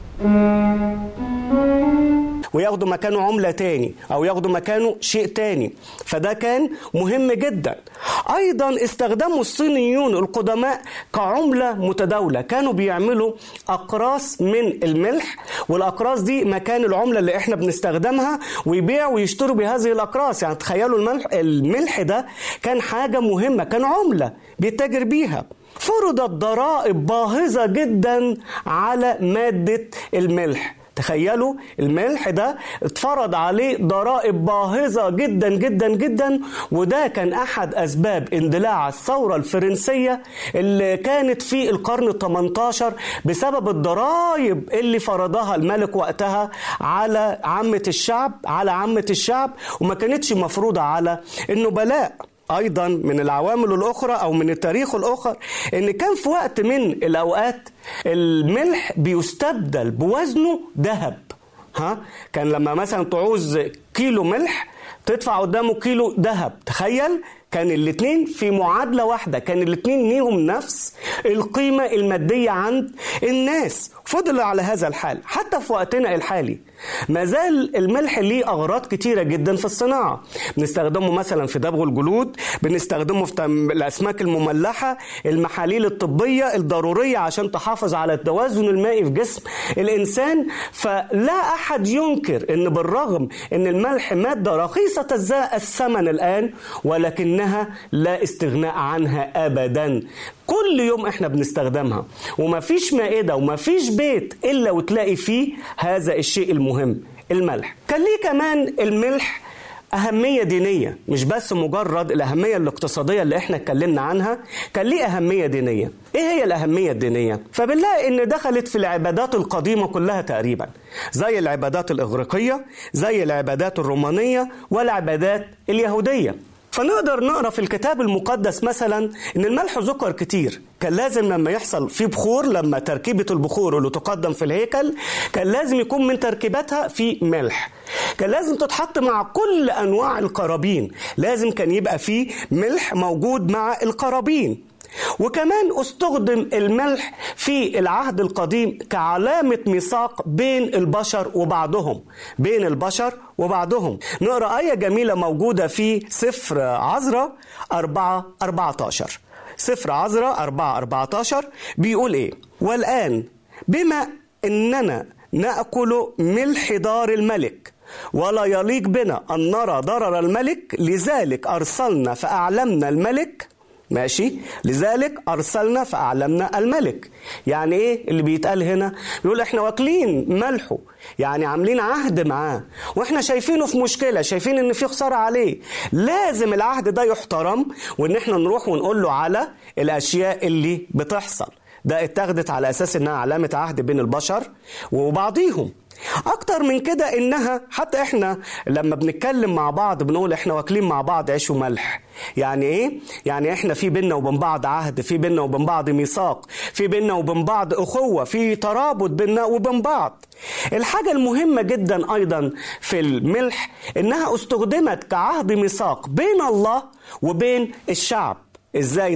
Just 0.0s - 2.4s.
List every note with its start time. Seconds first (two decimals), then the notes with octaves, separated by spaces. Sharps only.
0.21 G#3
1.18 B3
1.50 C#4
1.81 D4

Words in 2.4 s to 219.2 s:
وياخدوا مكانه عملة تاني أو ياخدوا مكانه شيء تاني. فده كان مهم جدا. أيضا استخدموا الصينيون القدماء كعملة متداولة. كانوا بيعملوا أقراص من الملح والأقراص دي مكان العملة اللي إحنا بنستخدمها ويبيعوا ويشتروا بهذه الأقراص. يعني تخيلوا الملح الملح ده كان حاجة مهمة كان عملة بيتاجر بيها. فرضت ضرائب باهظة جدا على مادة الملح. تخيلوا الملح ده اتفرض عليه ضرائب باهظة جدا جدا جدا وده كان أحد أسباب اندلاع الثورة الفرنسية اللي كانت في القرن ال 18 بسبب الضرائب اللي فرضها الملك وقتها على عامة الشعب على عامة الشعب وما كانتش مفروضة على النبلاء. أيضا من العوامل الأخرى أو من التاريخ الأخر إن كان في وقت من الأوقات الملح بيستبدل بوزنه ذهب. ها؟ كان لما مثلا تعوز كيلو ملح تدفع قدامه كيلو ذهب تخيل؟ كان الاتنين في معادلة واحدة كان الاتنين ليهم نفس القيمة المادية عند الناس. فضل على هذا الحال. حتى في وقتنا الحالي ما زال الملح ليه أغراض كتيرة جدا في الصناعة. بنستخدمه مثلا في دبغ الجلود بنستخدمه في الأسماك المملحة المحاليل الطبية الضرورية عشان تحافظ على التوازن المائي في جسم الإنسان. فلا أحد ينكر أن بالرغم أن الملح مادة رخيصة الثمن الآن ولكنها لا استغناء عنها أبدا. كل يوم إحنا بنستخدمها. ومفيش مائدة ومفيش بيت إلا وتلاقي فيه هذا الشيء المهم الملح. كان ليه كمان الملح أهمية دينية مش بس مجرد الأهمية الاقتصادية اللي إحنا اتكلمنا عنها كان ليه أهمية دينية. إيه هي الأهمية الدينية؟ فبنلاقي إن دخلت في العبادات القديمة كلها تقريبا زي العبادات الإغريقية زي العبادات الرومانية والعبادات اليهودية. فنقدر نقرأ في الكتاب المقدس مثلا إن الملح ذكر كتير. كان لازم لما يحصل في بخور لما تركيبة البخور اللي تقدم في الهيكل كان لازم يكون من تركيباتها في ملح. كان لازم تتحط مع كل أنواع القرابين. لازم كان يبقى فيه ملح موجود مع القرابين. وكمان استخدم الملح في العهد القديم كعلامة ميثاق بين البشر وبعضهم بين البشر وبعضهم. نقرأ آية جميلة موجودة في سفر عزرة 4 14 سفر عزرة 4 14 بيقول إيه؟ والآن بما إننا نأكل ملح دار الملك ولا يليق بنا أن نرى ضرر الملك لذلك أرسلنا فأعلمنا الملك ماشي؟ لذلك أرسلنا فأعلمنا الملك. يعني إيه اللي بيتقال هنا؟ بيقول إحنا واكلين ملحه يعني عاملين عهد معاه وإحنا شايفينه في مشكلة شايفين إن في خسارة عليه. لازم العهد ده يحترم وإن إحنا نروح ونقول له على الأشياء اللي بتحصل. ده اتخذت على أساس إنها علامة عهد بين البشر وبعضيهم. أكتر من كده إنها حتى إحنا لما بنتكلم مع بعض بنقول إحنا واكلين مع بعض عيش وملح. يعني إيه؟ يعني إحنا في بينا وبين بعض عهد في بينا وبين بعض ميثاق في بينا وبين بعض أخوة في ترابط بينا وبين بعض. الحاجة المهمة جدا أيضا في الملح إنها استخدمت كعهد ميثاق بين الله وبين الشعب. إزاي